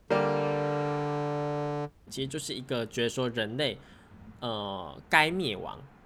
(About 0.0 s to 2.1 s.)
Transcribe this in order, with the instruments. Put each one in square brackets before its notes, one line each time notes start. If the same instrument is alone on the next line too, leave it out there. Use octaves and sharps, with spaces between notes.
[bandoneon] D3 [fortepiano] G3 A#3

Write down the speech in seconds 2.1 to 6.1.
其实就是一个觉得说人类，呃，该灭亡，